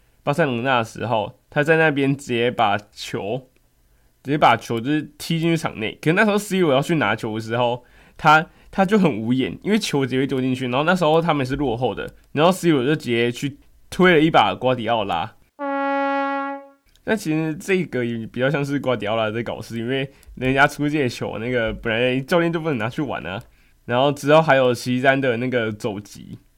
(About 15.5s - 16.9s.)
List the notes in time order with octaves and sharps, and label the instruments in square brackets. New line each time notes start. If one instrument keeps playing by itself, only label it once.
[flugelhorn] C#4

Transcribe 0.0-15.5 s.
巴塞罗那的时候，他在那边直接把球，直接把球就是踢进去场内。可是那时候 C 罗要去拿球的时候，他他就很无言，因为球直接丢进去。然后那时候他们是落后的，然后 C 罗就直接去 推了一把瓜迪奥拉。